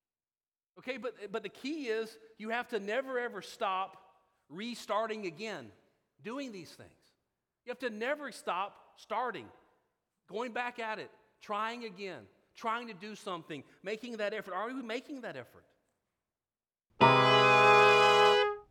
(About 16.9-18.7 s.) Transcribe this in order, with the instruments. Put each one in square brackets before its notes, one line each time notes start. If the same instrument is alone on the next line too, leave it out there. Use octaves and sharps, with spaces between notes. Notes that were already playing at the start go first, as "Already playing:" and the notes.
[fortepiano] C3 A#5 [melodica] G#3 E5 D6 [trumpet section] G#4 [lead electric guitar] B4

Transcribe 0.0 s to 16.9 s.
Okay, but, but the key is you have to never ever stop restarting again, doing these things. You have to never stop starting, going back at it, trying again, trying to do something, making that effort. Are we making that effort?